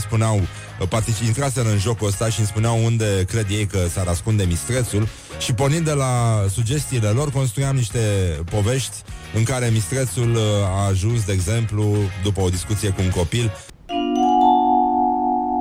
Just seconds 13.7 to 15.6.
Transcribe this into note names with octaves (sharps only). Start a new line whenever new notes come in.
B3 D4 F4 F5
F#5
G#5
F#5
A5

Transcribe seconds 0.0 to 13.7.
spuneau particip, intraseră în jocul ăsta și îmi spuneau unde cred ei că s-ar ascunde mistrețul și pornind de la sugestiile lor, construiam niște povești în care mistrețul uh, a ajuns, de exemplu, după o discuție cu un copil,